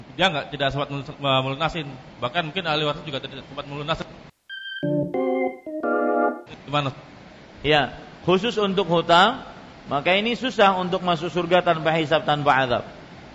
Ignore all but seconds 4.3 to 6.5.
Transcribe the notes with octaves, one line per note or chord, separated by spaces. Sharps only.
G6
D3 F3 D4
C4 F#4 G4 C6
D#4
B3 D#4 F4 G#4 D5 F5